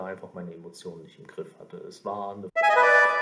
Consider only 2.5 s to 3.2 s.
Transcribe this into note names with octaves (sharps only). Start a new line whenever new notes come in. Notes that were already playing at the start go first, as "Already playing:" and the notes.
E5
G#5
D#5
B4
D5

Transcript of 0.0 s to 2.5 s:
einfach meine Emotionen nicht im Griff hatte. Es war eine